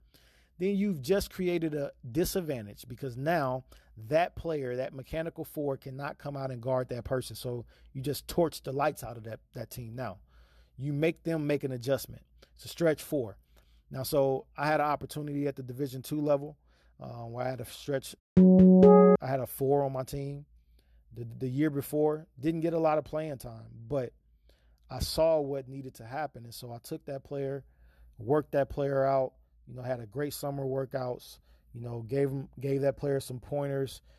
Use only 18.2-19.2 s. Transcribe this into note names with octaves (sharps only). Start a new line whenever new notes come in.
F#3
F#3
G#4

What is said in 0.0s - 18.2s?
then you've just created a disadvantage because now that player, that mechanical four, cannot come out and guard that person. So you just torch the lights out of that, that team. Now, you make them make an adjustment. It's a stretch four. Now, so I had an opportunity at the Division two level uh, where I had a stretch.